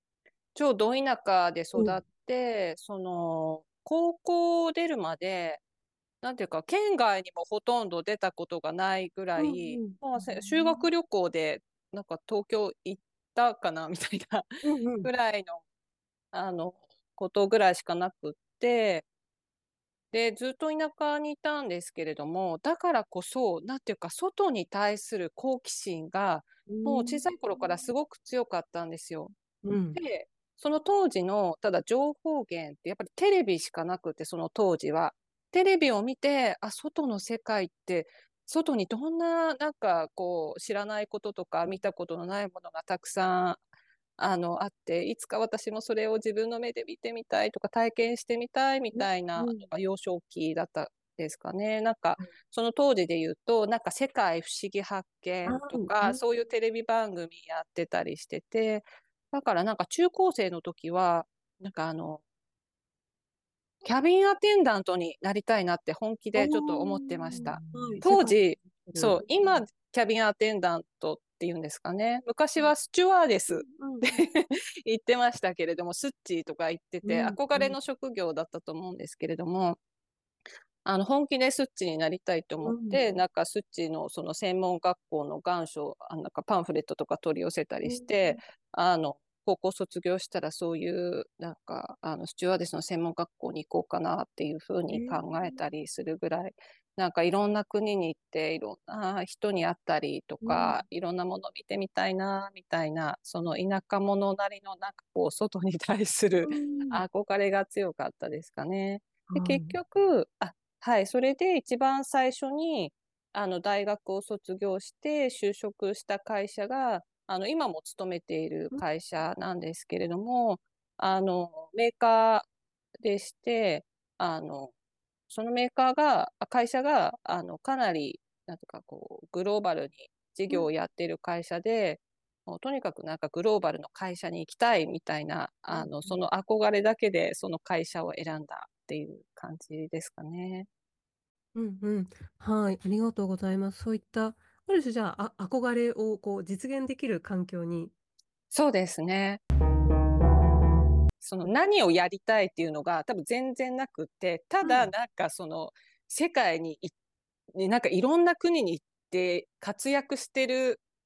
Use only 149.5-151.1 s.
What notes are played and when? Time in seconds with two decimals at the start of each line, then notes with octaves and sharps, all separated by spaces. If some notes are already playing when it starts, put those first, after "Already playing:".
Already playing: C#2 C3
149.61 D#3
149.90 D#3
150.20 D2 C3 E3
150.41 E3
150.62 E3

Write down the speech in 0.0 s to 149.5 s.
超ど田舎で育って、その、高校出るまで、なんていうか、県外にもほとんど出たことがないぐらい、うんうんまあせ修学旅行で、なんか東京行ったかな、みたいなうんうんぐらいの、あの、ことぐらいしかなくって、で、ずっと田舎にいたんですけれども、だからこそ、なんていうか、外に対する好奇心が、もう小さい頃からすごく強かったんですよ。うん。で、その当時の、ただ情報源ってやっぱりテレビしかなくて、その当時は。テレビを見て、あ、外の世界って、外にどんな、なんかこう、知らないこととか見たことのないものがたくさん、あの、あって、いつか私もそれを自分の目で見てみたいとか体験してみたいみたいな幼少期だったですかね。なんかうん、その当時で言うと、なんか世界不思議発見とうん。か、そういうテレビ番組やってたりしてて、だからなんか中高生の時は、なんかあの、キャビンアテンダントになりたいなって本気でちょっと思ってました。はい。当時、そう、今、キャビンアテンダントっていうんですかね。昔はスチュワーデスうん。言 ってましたけれども、スッチーとか言ってて、うん。憧れの職業だったと思うんですけれども、あの、本気でスッチーになりたいと思って、うん。なんかスッチーのその専門学校の願書、あなんかパンフレットとか取り寄せたりして、あの、高校卒業したらそういう、なんか、あの、スチュワーデスの専門学校に行こうかなっていうふうに考えたりするぐらい、なんかいろんな国に行って、いろんな人に会ったりとか、いろんなものを見てみたいな、みたいな、その田舎者なりのなんかこう、外に対するうん。憧れが強かったですかね。で、はい。結局、あ、はい、それで一番最初に、あの、大学を卒業して就職した会社が、あの、今も勤めている会社なんですけれども、あの、メーカーでして、あの、そのメーカーが、あ会社が、あの、かなり、なんとかこう、グローバルに事業をやっている会社で、もうとにかくなんかグローバルの会社に行きたいみたいな、あの、その憧れだけでその会社を選んだっていう感じですかね。うんうん。はい。ありがとうございます。そういった、ある種じゃあ、あ憧れをこう実現できる環境に。そうですね。